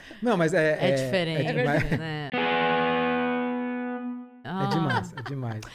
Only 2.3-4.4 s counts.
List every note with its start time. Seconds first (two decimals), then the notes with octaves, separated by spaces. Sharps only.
2.33 B3 G#4